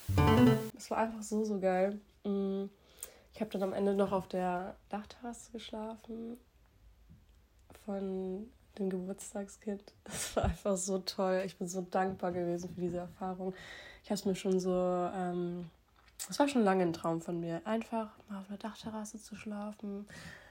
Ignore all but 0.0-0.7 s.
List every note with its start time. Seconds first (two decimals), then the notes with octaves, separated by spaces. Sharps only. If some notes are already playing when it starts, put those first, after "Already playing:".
0.09 G2
0.18 F2 D3
0.27 G2 A3
0.37 B2 B3
0.46 C3 A3